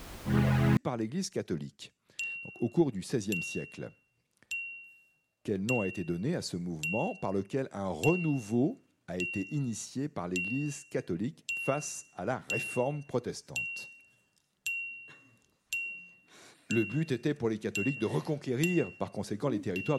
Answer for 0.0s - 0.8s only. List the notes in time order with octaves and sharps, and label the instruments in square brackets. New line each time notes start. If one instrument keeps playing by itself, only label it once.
[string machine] E2 C3 E3 G#3